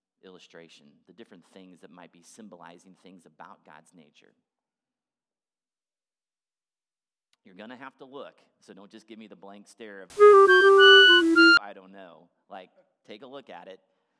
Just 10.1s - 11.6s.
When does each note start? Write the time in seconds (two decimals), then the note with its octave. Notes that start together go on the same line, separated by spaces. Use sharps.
10.19 G#4
10.33 G4
10.48 F#4 G6
10.63 G4
10.78 F#6
11.07 F4
11.21 E4
11.36 E4 F6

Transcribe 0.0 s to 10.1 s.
illustration, the different things that might be symbolizing things about God's nature. You're going to have to look, so don't just give me the blank stare of